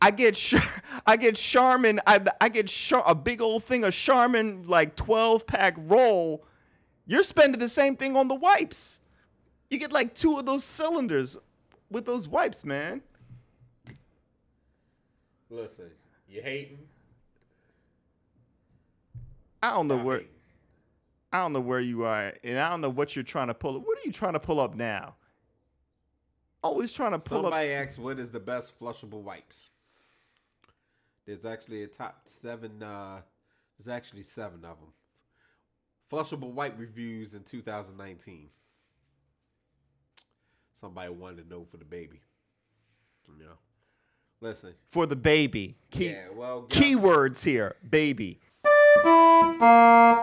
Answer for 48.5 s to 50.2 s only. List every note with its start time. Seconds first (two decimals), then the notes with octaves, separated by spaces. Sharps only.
48.65 D5
49.05 E4
49.61 A#3